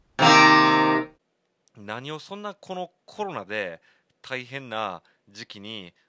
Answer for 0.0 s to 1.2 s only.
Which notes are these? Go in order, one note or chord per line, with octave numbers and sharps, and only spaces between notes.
C3 D#3 A#3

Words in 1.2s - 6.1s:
何をそんなこのコロナで大変な時期に